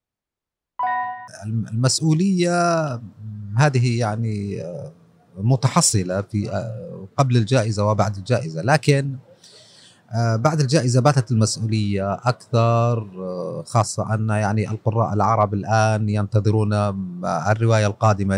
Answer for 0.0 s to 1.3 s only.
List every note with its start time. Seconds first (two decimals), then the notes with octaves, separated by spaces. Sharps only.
0.79 B5
0.83 F#5
0.87 A#6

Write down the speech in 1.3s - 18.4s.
الم- المسؤولية هذه يعني آه، متحصلة في آه، قبل الجائزة وبعد الجائزة. لكن بعد الجائزة باتت المسؤولية أكثر آه، خاصة أن يعني القراء العرب الآن ينتظرون الرواية القادمة